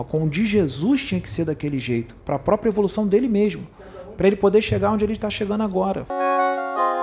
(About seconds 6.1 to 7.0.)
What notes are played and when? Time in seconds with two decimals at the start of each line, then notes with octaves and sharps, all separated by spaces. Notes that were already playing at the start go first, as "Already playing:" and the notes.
Already playing: C#4 F#4
6.20 G#5
6.38 F#5
6.57 F5
6.76 C4 F4 G#4 D#5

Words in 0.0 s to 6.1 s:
Com o de Jesus tinha que ser daquele jeito, para a própria evolução dele mesmo, para ele poder chegar onde ele está chegando agora.